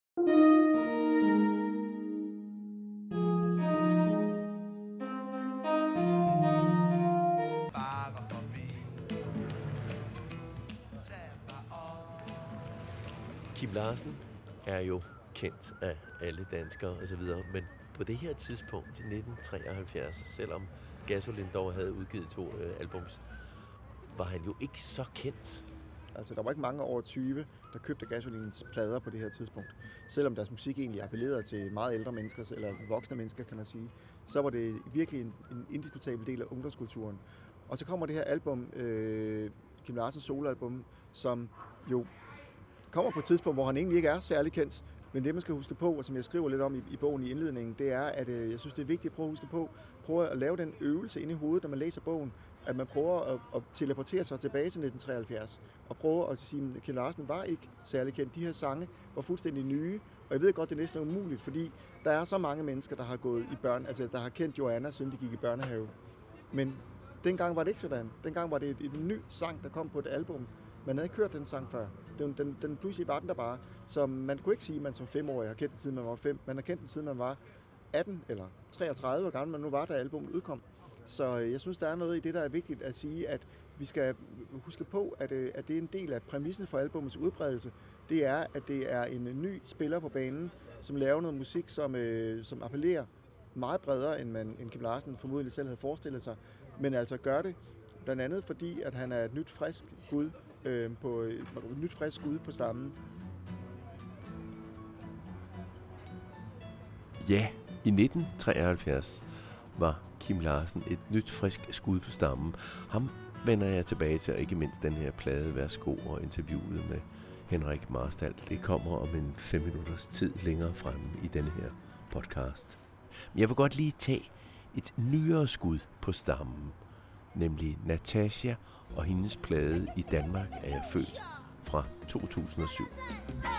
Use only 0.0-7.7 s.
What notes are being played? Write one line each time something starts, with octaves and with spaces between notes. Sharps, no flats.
F4
D#4 D#5
A#3 A#4
G#3
F3 G#4
F3
D#4
F3
G#3
C4
C4
D#4
F3 F4
D#3
D#4
F3
F4
A#4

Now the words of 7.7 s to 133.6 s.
bare forbi. Kim Larsen er jo kendt af alle danskere osv., men på det her tidspunkt i 1973, selvom Gasolin dog havde udgivet to øh, albums, var han jo ikke så kendt. Altså, der var ikke mange over 20, der købte Gasolins plader på det her tidspunkt. Selvom deres musik egentlig appellerede til meget ældre mennesker, eller voksne mennesker, kan man sige, så var det virkelig en, en indiskutabel del af ungdomskulturen. Og så kommer det her album, øh, Kim Larsens soloalbum, som jo kommer på et tidspunkt, hvor han egentlig ikke er særlig kendt. Men det, man skal huske på, og som jeg skriver lidt om i, i bogen i indledningen, det er, at øh, jeg synes, det er vigtigt at prøve at huske på, prøve at lave den øvelse inde i hovedet, når man læser bogen, at man prøver at, at teleportere sig tilbage til 1973, og prøve at sige, at Kim Larsen var ikke særlig kendt. De her sange var fuldstændig nye, og jeg ved godt, det er næsten umuligt, fordi der er så mange mennesker, der har gået i børn, altså der har kendt Joanna, siden de gik i børnehave. Men dengang var det ikke sådan. Dengang var det et, ny sang, der kom på et album, man havde ikke hørt den sang før. Den, den, den pludselig var den der bare. Så man kunne ikke sige, at man som femårig har kendt den siden man var fem. Man har kendt den siden man var 18 eller 33, hvor gammel man nu var, da albumet udkom. Så øh, jeg synes, der er noget i det, der er vigtigt at sige, at vi skal huske på, at, øh, at det er en del af præmissen for albumets udbredelse. Det er, at det er en ny spiller på banen, som laver noget musik, som, øh, som appellerer meget bredere, end, man, end Kim Larsen formodentlig selv havde forestillet sig. Men altså gør det blandt andet fordi, at han er et nyt, frisk bud Øhm, øh, på et nyt frisk skud på stammen. Ja, i 1973 var Kim Larsen et nyt frisk skud på stammen. Ham vender jeg tilbage til, og ikke mindst den her plade Værsgo og interviewet med Henrik Marstal. Det kommer om en fem minutters tid længere fremme i denne her podcast. Men jeg vil godt lige tage et nyere skud på stammen, nemlig Natasha og hendes plade I Danmark er jeg født fra 2007.